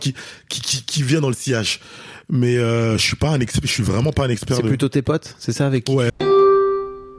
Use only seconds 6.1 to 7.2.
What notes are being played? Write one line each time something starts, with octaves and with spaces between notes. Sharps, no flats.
C3 G4
C4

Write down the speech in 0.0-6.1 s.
qui, qui, qui, qui vient dans le sillage. Mais euh, je suis pas un expert, je suis vraiment pas un expert. C'est de... plutôt tes potes, c'est ça, avec qui Ouais.